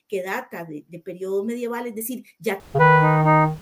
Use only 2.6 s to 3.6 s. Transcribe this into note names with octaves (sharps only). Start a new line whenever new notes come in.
C#3
D#3 B4
D#4
D#4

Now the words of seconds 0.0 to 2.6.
que data de, de periodo medieval, es decir, ya